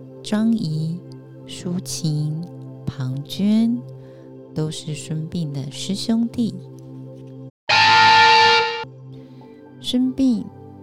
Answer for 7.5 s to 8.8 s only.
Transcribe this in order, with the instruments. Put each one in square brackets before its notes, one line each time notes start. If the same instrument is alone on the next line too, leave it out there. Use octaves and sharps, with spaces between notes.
[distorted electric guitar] A#4 G#5 [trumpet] A5